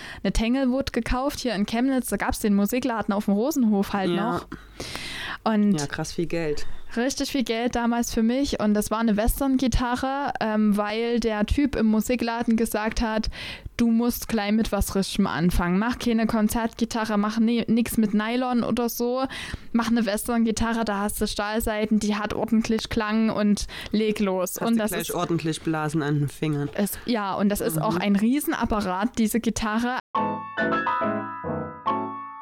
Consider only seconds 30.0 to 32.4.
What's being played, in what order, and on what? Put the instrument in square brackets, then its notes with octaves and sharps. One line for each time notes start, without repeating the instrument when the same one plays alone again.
[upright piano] G#2 E3 G#3 B3 A5 C#6
F#2 E3 A3 C#4 E4 F#6 A6
E6 G#6
B5 D#6
A2 G#3 C#4 E4
F#1 E2 D#3 A3
A2 F#3 A3 C#4 A5 C#6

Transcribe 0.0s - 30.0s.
eine Tanglewood gekauft hier in Chemnitz. Da gab es den Musikladen auf dem Rosenhof halt ja. noch. Und ja, krass viel Geld. Richtig viel Geld damals für mich. Und das war eine Western-Gitarre, ähm, weil der Typ im Musikladen gesagt hat, du musst gleich mit was Frischem anfangen. Mach keine Konzertgitarre, mach ne, nichts mit Nylon oder so. Mach eine Western-Gitarre, da hast du Stahlseiten, die hat ordentlich Klang und leg los. Hast und das gleich ist ordentlich Blasen an den Fingern. Es, ja, und das mhm. ist auch ein Riesenapparat, diese Gitarre.